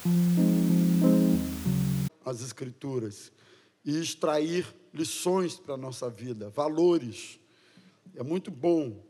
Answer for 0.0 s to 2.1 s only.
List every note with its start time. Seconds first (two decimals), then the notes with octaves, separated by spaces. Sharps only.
0.05 F3
0.37 G#3 C4 D#4
0.70 F3
1.02 G#3 C4 D#4
1.34 D#2
1.66 C#3 F#3